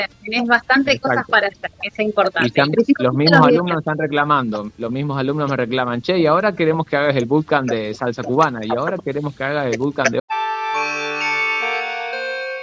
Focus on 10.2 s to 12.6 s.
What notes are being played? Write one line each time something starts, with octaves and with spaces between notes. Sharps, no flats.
G4 A4 A5 D6
D3 C#6 D7 D#7
A5 C#7 F7
A#3 F#5
C5